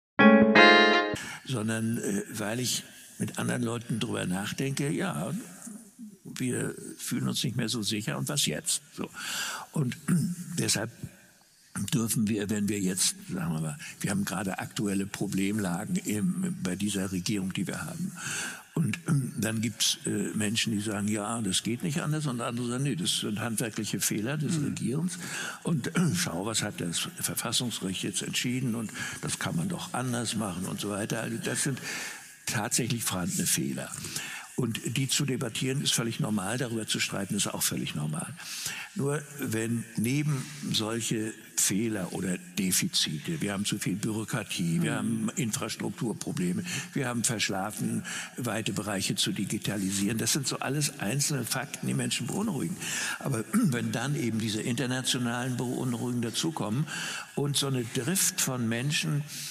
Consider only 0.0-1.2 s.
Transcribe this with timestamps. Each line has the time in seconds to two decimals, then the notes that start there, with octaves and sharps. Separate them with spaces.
0.19 G#3 A3 C#4 C#5 G5 G#5
0.55 D#4 F4 G#4 C5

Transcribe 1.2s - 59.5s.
sondern äh, weil ich mit anderen Leuten drüber nachdenke, ja, wir fühlen uns nicht mehr so sicher und was jetzt? So. Und deshalb dürfen wir, wenn wir jetzt, sagen wir mal, wir haben gerade aktuelle Problemlagen im, bei dieser Regierung, die wir haben. Und ähm, dann gibt's äh, Menschen, die sagen, ja, das geht nicht anders. Und andere sagen, nee, das sind handwerkliche Fehler des mhm. Regierens. Und äh, schau, was hat das Verfassungsgericht jetzt entschieden? Und das kann man doch anders machen und so weiter. Also das sind tatsächlich vorhandene Fehler. Und die zu debattieren ist völlig normal, darüber zu streiten ist auch völlig normal. Nur wenn neben solche Fehler oder Defizite, wir haben zu viel Bürokratie, wir haben Infrastrukturprobleme, wir haben verschlafen, weite Bereiche zu digitalisieren, das sind so alles einzelne Fakten, die Menschen beunruhigen. Aber wenn dann eben diese internationalen Beunruhigungen dazukommen und so eine Drift von Menschen,